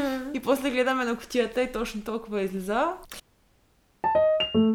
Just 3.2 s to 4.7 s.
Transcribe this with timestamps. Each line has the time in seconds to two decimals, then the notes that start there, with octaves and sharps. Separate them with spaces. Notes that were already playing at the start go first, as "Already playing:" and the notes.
4.04 A5
4.15 D#5
4.40 F7
4.54 A3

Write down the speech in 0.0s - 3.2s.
и после гледаме на котията и точно толкова излиза.